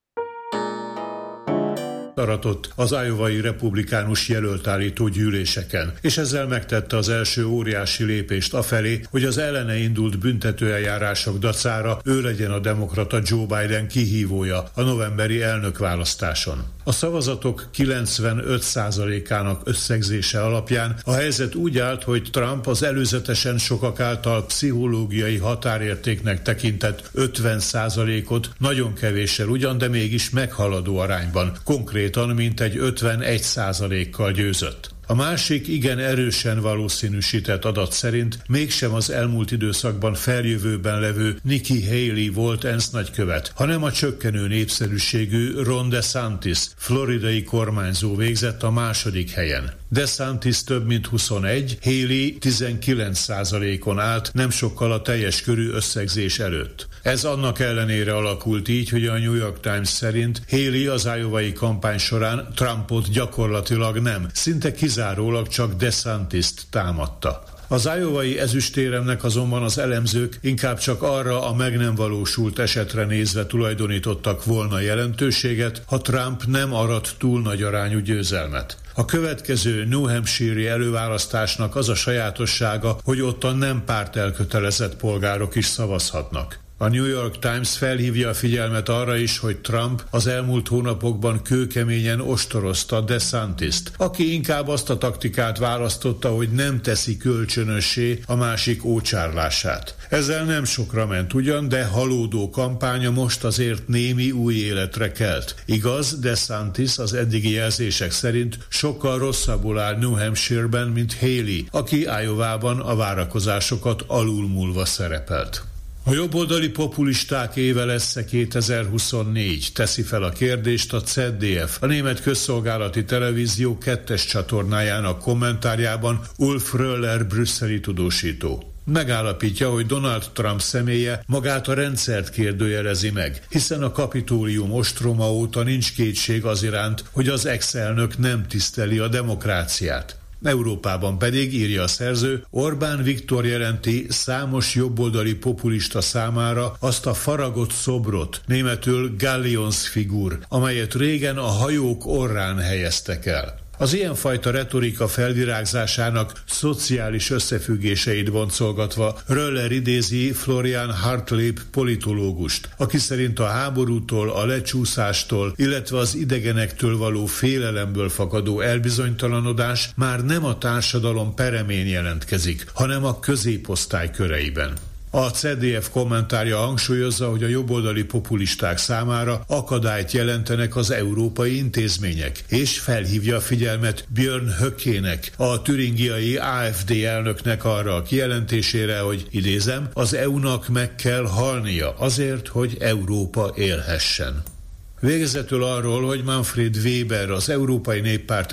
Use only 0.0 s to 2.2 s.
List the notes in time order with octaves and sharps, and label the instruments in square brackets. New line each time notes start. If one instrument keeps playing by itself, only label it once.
[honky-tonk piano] A#4
[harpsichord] A#2 [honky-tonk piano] G#3 [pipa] D4 G#4 A#5
[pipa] E3 D#5
[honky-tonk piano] D3 F3 [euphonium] G#3 [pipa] A3 E4 C#5
[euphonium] B3 [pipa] D5 [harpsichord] G5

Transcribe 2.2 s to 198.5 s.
aratott az ájovai republikánus jelöltállító gyűléseken, és ezzel megtette az első óriási lépést afelé, hogy az ellene indult büntetőeljárások dacára ő legyen a demokrata Joe Biden kihívója a novemberi elnökválasztáson. A szavazatok 95%-ának összegzése alapján a helyzet úgy állt, hogy Trump az előzetesen sokak által pszichológiai határértéknek tekintett 50%-ot nagyon kevéssel ugyan, de mégis meghaladó arányban, konkrétan mint egy 51%-kal győzött. A másik igen erősen valószínűsített adat szerint mégsem az elmúlt időszakban feljövőben levő Nikki Haley volt ENSZ nagykövet, hanem a csökkenő népszerűségű Ron DeSantis, floridai kormányzó végzett a második helyen. DeSantis több mint 21, Haley 19%-on állt nem sokkal a teljes körű összegzés előtt. Ez annak ellenére alakult így, hogy a New York Times szerint Haley az ájovai kampány során Trumpot gyakorlatilag nem, szinte kizárólag csak DeSantis-t támadta. Az ájovai ezüstéremnek azonban az elemzők inkább csak arra a meg nem valósult esetre nézve tulajdonítottak volna jelentőséget, ha Trump nem arat túl nagy arányú győzelmet. A következő New Hampshire-i előválasztásnak az a sajátossága, hogy ott a nem párt elkötelezett polgárok is szavazhatnak. A New York Times felhívja a figyelmet arra is, hogy Trump az elmúlt hónapokban kőkeményen ostorozta DeSantis-t, aki inkább azt a taktikát választotta, hogy nem teszi kölcsönössé a másik ócsárlását. Ezzel nem sokra ment ugyan, de halódó kampánya most azért némi új életre kelt. Igaz, DeSantis az eddigi jelzések szerint sokkal rosszabbul áll New Hampshire-ben, mint Haley, aki Iowa-ban a várakozásokat alulmúlva szerepelt. A jobboldali populisták éve lesz 2024, teszi fel a kérdést a ZDF, a Német Közszolgálati Televízió kettes csatornájának kommentárjában Ulf Röller brüsszeli tudósító. Megállapítja, hogy Donald Trump személye magát a rendszert kérdőjelezi meg, hiszen a kapitólium ostroma óta nincs kétség az iránt, hogy az ex-elnök nem tiszteli a demokráciát. Európában pedig, írja a szerző, Orbán Viktor jelenti számos jobboldali populista számára azt a faragott szobrot, németül Gallionsfigur, amelyet régen a hajók orrán helyeztek el. Az ilyenfajta retorika felvirágzásának szociális összefüggéseit boncolgatva Röller idézi Florian Hartlib politológust, aki szerint a háborútól, a lecsúszástól, illetve az idegenektől való félelemből fakadó elbizonytalanodás már nem a társadalom peremén jelentkezik, hanem a középosztály köreiben. A CDF kommentárja hangsúlyozza, hogy a jobboldali populisták számára akadályt jelentenek az európai intézmények, és felhívja a figyelmet Björn Höckének, a türingiai AFD elnöknek arra a kijelentésére, hogy idézem, az EU-nak meg kell halnia azért, hogy Európa élhessen. Végezetül arról, hogy Manfred Weber, az Európai Néppárt